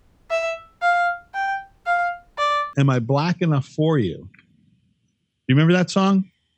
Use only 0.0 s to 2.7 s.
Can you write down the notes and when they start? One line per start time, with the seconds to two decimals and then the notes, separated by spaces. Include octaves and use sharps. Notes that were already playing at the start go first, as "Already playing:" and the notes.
0.30 E5
0.82 F5
1.34 G5
1.86 F5
2.38 D5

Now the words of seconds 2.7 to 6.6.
Am I black enough for you? Do you remember that song?